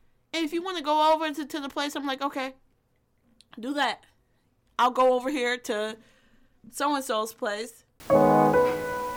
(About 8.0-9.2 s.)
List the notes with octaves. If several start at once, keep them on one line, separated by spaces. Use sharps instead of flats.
D#3 G#3 B3 C#5
B4